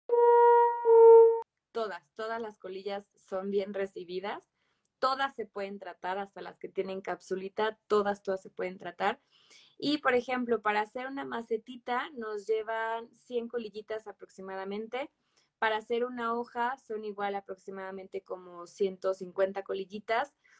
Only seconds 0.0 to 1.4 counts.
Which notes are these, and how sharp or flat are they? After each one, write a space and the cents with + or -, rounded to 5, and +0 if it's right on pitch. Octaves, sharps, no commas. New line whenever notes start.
A#4 +30
A#4 -35